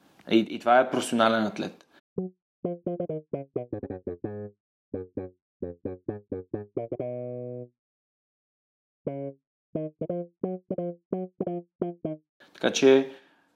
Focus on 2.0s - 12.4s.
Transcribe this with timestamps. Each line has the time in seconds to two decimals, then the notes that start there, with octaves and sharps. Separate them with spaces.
2.18 F#3
2.64 F3
2.86 F3
3.00 F3
3.09 D#3
3.33 C#3
3.56 B2
3.72 G#2
3.83 F2
3.90 F#2
4.07 F2
4.24 G#2
4.94 F#2
5.17 F#2
5.62 F2
5.85 F#2
6.08 G#2
6.32 F#2
6.53 G#2
6.77 A#2
6.92 A#2
6.99 B2
9.06 C#3
9.75 D#3
10.01 D#3
10.09 F3
10.43 F#3
10.70 F#3
10.78 F3
11.12 F#3
11.40 F#3
11.47 F3
11.81 F3
12.04 D#3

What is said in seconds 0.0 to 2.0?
И, и това е професионален атлет.